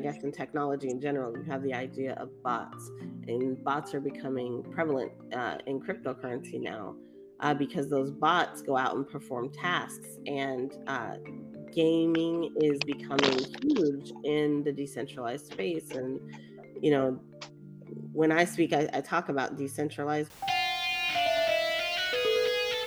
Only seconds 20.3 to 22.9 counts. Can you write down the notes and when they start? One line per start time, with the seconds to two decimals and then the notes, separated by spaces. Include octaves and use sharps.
20.42 G5
20.48 F4 F#5
21.09 D#4
21.14 D4 F5
21.26 E5
21.37 E5
21.47 E4 D#5
21.80 F4
21.97 F#4
22.13 G#4 B4
22.25 A4
22.36 B4
22.47 G#4
22.71 A4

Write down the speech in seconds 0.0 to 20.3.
guess in technology in general you have the idea of bots. And bots are becoming prevalent uh, in cryptocurrency now uh, because those bots go out and perform tasks and uh, gaming is becoming huge in the decentralized space. And you know when i speak I, I talk about decentralized